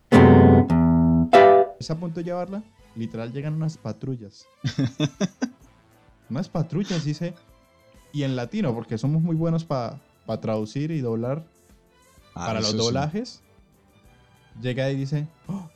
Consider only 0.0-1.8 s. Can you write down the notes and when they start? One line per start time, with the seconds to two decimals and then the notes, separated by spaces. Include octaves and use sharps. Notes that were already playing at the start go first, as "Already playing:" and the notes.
0.12 F#2 A2 C3 G#3 A3 B3
0.70 E2
1.33 G4 B4 D5 E5 F5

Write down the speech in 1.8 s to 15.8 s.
está a punto de llevarla, literal llegan unas patrullas. unas patrullas, dice, y en latino, porque somos muy buenos para traducir y doblar ah, para los doblajes. Llega y dice, oh,